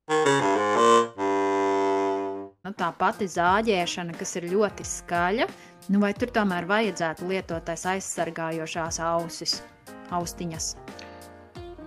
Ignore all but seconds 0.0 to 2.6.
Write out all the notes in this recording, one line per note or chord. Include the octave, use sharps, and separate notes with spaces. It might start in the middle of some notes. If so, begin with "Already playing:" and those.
D#3
C#3
G2
G#2
A#2
G2